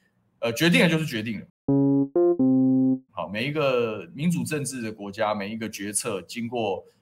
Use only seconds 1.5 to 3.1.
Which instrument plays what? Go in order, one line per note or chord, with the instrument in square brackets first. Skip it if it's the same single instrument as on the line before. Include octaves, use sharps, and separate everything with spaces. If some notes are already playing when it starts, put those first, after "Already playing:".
[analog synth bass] C#3
F3
C3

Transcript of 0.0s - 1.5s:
呃，决定了就是决定了。